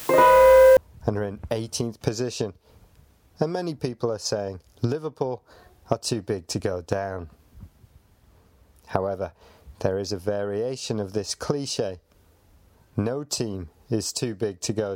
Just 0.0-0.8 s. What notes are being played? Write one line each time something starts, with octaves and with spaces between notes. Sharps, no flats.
B4 C5 D#5